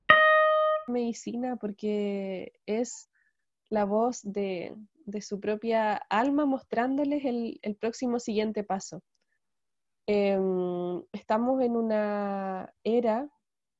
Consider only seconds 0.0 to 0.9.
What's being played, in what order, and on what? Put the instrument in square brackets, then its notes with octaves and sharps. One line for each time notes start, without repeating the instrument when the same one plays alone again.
[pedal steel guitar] D#5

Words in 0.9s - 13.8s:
medicina porque es la voz de, su propia alma mostrándoles el, próximo siguiente paso. Em, estamos en una era